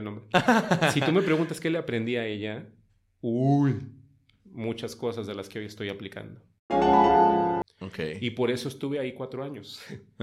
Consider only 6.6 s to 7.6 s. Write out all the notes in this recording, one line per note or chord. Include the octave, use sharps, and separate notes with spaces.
F3 G#3 C#4 F5 G#5
F#5 A5
G#5 B5
F3 G#3 F#5 A5